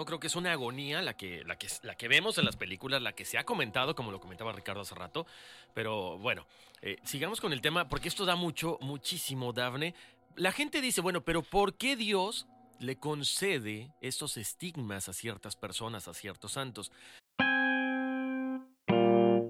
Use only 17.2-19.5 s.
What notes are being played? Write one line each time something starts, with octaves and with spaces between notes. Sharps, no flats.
C4 G5 G#5
A#2 G3 F4